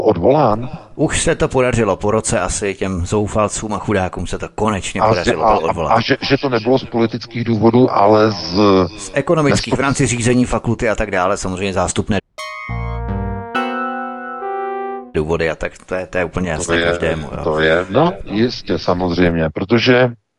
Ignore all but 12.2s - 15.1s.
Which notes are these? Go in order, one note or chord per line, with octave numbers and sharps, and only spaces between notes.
D#5 C6 C#6
A#1 A#3
G2
B3 F#4 C5 G5 E6 F#6
G4